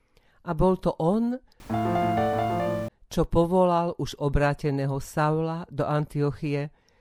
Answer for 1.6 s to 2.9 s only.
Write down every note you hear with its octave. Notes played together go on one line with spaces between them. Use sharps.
A2 F5
F3
F5
A2
A3 D5 F#5
A2
F5
F3
D5
A2